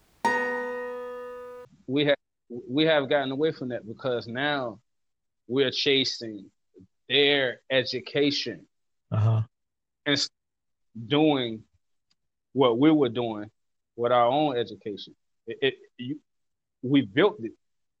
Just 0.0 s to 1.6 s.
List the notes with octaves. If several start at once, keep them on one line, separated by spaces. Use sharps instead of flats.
B3 A#5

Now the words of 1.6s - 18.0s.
we have we have gotten away from that because now we're chasing their education uh-huh. and doing what we were doing with our own education. It, it you, we built it,